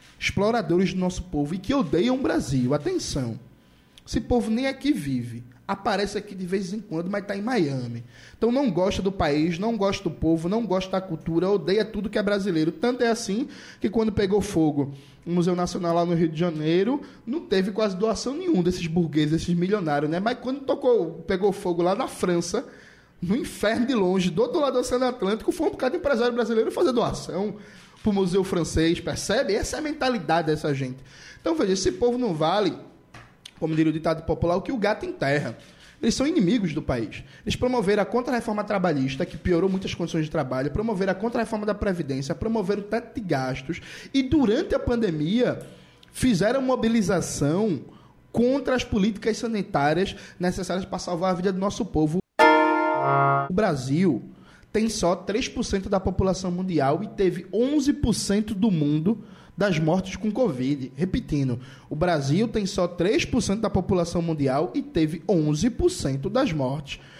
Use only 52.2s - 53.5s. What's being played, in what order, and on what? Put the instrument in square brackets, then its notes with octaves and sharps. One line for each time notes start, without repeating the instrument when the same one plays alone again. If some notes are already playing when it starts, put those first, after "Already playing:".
[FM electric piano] D#4 D#5 [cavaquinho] F4 A#4 A5
[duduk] C#3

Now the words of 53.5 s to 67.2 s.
O Brasil tem só 3% da população mundial e teve 11% do mundo das mortes com Covid. Repetindo, o Brasil tem só 3% da população mundial e teve 11% das mortes